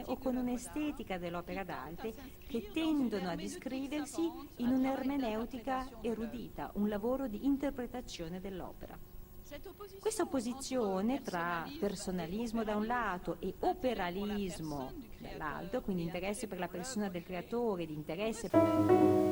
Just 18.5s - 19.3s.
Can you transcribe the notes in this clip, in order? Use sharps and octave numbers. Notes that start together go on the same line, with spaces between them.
G#2 E4
G#2
F#4
G#2